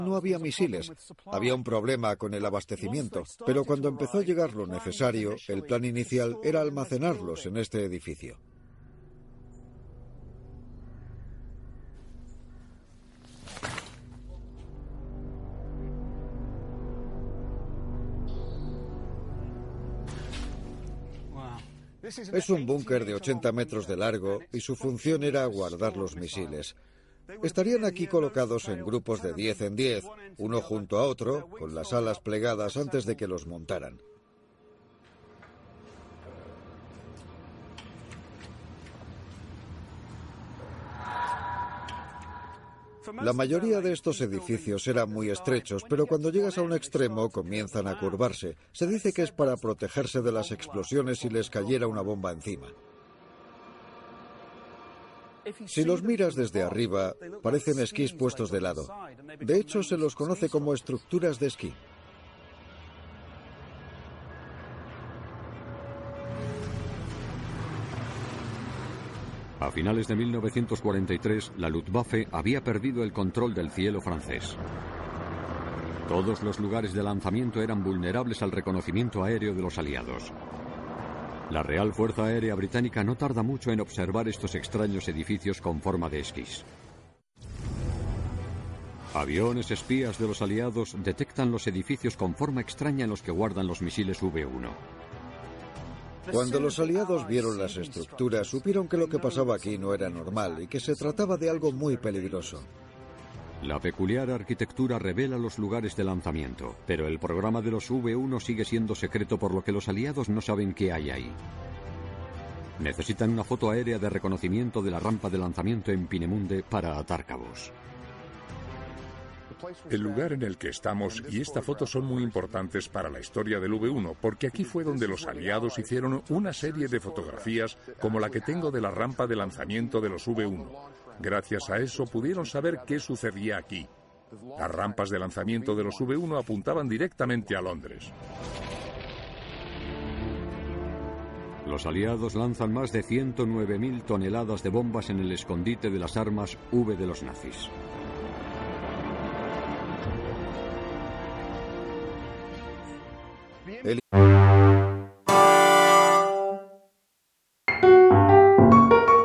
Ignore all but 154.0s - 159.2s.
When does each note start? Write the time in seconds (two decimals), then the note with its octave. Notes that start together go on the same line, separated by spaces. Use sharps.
154.12 G2
155.29 D3 F3 G3 D4 B5 D6
157.68 C7
157.83 F#4
158.11 G2
158.29 G4
158.58 F#1
158.72 C#6
158.91 A#4
159.08 C#6